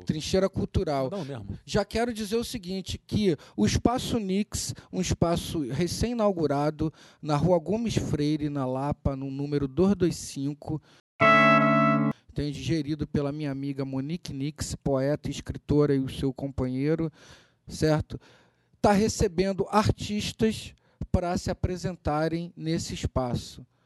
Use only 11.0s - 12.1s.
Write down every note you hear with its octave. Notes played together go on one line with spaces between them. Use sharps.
D3 A3 C#4 E5
E5